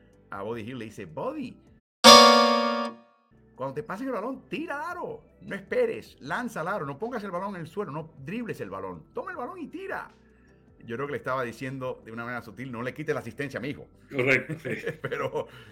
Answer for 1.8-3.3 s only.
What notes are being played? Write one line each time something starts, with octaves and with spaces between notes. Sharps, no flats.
A#3 B3 C#5 D5 F5